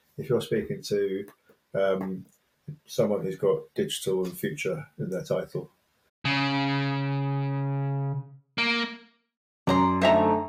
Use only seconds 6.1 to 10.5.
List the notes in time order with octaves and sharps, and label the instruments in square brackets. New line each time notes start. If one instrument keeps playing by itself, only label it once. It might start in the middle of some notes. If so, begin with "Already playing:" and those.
[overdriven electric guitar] C#3
A#3
[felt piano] F#2 [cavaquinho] D5 A#5 C6
[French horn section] D3 A3 [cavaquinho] D#4 [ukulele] C5 E5 A#5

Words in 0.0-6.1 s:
If you're speaking to um, someone who's got digital and future in their title,